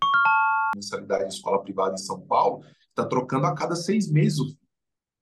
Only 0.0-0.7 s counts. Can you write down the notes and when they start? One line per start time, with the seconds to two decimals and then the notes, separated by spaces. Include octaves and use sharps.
0.02 C#6
0.14 F6
0.25 A5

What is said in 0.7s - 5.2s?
mensalidade em escola privada em São Paulo, está trocando a cada seis meses.